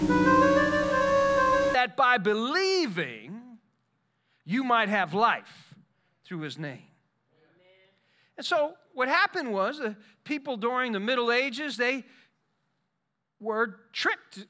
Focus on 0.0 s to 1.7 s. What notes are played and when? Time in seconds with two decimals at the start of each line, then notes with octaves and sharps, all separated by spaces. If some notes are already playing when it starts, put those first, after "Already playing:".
Already playing: G2 D#3 F#3
0.09 B4
0.25 C5
0.41 C#5
0.56 D5
0.72 D5
0.82 C#5
0.91 C5
1.01 C#5
1.37 C5
1.52 C#5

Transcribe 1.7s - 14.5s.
that by believing you might have life through his name. And so what happened was the people during the Middle Ages, they were tricked,